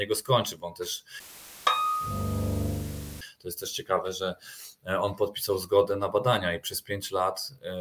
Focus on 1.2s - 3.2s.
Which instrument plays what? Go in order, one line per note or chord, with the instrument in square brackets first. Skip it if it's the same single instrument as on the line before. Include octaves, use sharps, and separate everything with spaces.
[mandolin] D#6
[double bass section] G1 D2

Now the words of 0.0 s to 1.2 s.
niego skończy, bo on też,